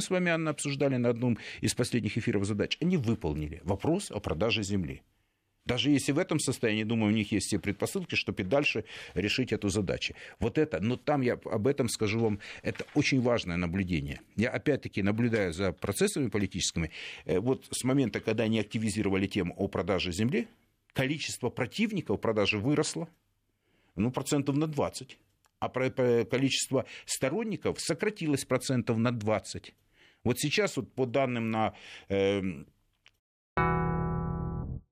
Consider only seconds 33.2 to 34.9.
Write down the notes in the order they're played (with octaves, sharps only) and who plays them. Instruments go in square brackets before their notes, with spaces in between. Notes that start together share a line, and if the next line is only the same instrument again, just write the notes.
[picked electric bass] E1 C2 [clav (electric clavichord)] E3 F#4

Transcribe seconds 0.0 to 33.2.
с вами, Анна, обсуждали на одном из последних эфиров задач, они выполнили вопрос о продаже земли. Даже если в этом состоянии, думаю, у них есть все предпосылки, чтобы и дальше решить эту задачу. Вот это, но там я об этом скажу вам, это очень важное наблюдение. Я опять-таки наблюдаю за процессами политическими. Э, вот с момента, когда они активизировали тему о продаже земли, количество противников продажи выросло, ну, процентов на 20 а количество сторонников сократилось процентов на 20. Вот сейчас, вот по данным на эм,